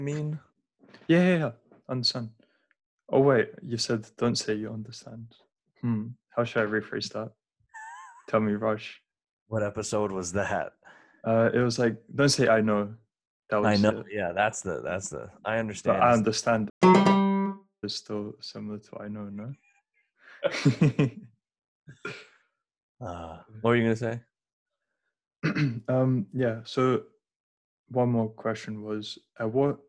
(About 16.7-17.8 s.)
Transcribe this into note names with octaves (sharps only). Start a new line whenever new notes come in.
F#3
G3
G3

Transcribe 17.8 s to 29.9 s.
is still similar to I know, no? Uh, what were you gonna say? um, yeah. So one more question was: At what